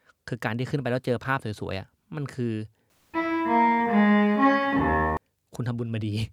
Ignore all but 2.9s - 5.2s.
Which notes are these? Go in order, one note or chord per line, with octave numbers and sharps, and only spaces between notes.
E4
A#3
G#3
C#4
D#2